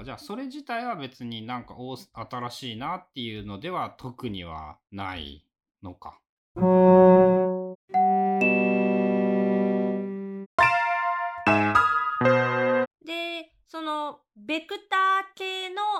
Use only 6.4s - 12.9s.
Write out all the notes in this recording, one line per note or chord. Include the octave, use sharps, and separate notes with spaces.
F#3
G3 F#5
B2 E7
F5 A#5 C6 A6 D7 E7
G#2 E5 G#5 E7
B5 D#6 F6 G#6
B2 C5